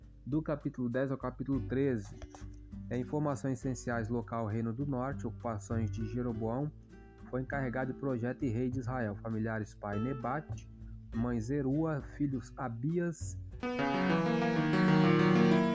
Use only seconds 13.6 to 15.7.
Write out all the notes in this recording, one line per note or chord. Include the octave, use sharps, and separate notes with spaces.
B3
C#3
F#3
E3
A#3
A#3
D#3
F#3
D#3
A#2
F#3
A#3
E4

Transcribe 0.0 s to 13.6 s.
do capítulo 10 ao capítulo 13. É informações essenciais local Reino do Norte, ocupações de Jeroboão, foi encarregado de projeto e rei de Israel, familiares pai Nebate, mãe Zerua, filhos Abias